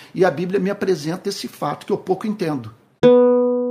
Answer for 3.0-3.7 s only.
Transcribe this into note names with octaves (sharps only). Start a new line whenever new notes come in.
B3